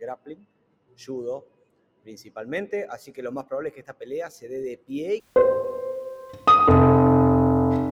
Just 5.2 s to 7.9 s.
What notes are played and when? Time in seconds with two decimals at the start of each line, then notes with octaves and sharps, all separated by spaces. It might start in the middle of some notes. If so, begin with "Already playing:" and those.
5.36 C5
6.47 D#6
6.67 F1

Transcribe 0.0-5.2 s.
grappling, judo principalmente, así que lo más probable es que esta pelea se dé de pie y